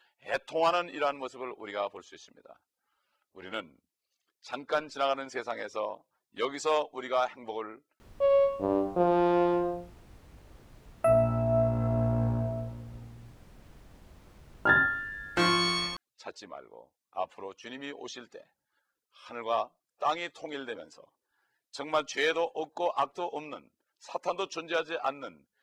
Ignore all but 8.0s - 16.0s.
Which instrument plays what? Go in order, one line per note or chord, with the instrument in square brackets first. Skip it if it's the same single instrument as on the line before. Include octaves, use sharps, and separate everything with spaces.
[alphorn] C#5
G2
F3
[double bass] A#1 [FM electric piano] E5
[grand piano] F6 G#6 A6
[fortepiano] F3 [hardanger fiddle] C#6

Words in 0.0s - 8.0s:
애통하는 이러한 모습을 우리가 볼 수 있습니다. 우리는 잠깐 지나가는 세상에서 여기서 우리가 행복을